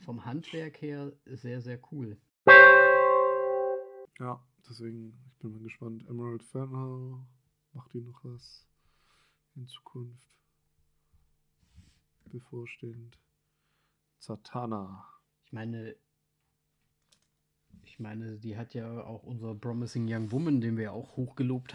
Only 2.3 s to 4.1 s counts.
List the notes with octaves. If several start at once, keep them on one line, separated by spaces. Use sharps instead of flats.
G4 C5 C#5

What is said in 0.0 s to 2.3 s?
Vom Handwerk her sehr, sehr cool.